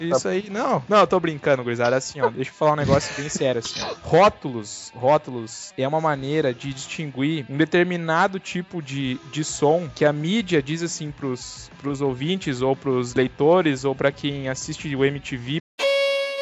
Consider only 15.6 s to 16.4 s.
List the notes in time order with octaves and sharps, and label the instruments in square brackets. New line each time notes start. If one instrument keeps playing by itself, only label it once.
[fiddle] C#5